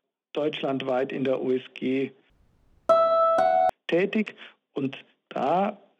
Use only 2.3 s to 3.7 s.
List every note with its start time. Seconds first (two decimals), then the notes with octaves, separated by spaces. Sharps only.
2.89 E5
3.38 F#5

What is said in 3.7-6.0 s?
tätig und da